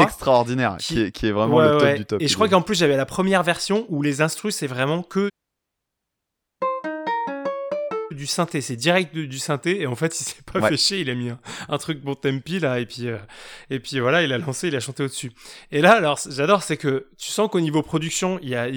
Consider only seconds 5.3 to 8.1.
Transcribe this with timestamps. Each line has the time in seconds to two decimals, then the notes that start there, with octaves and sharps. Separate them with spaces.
6.62 C5
6.84 D#4
7.07 A#4
7.27 C#4
7.45 C#5
7.71 D5
7.91 A4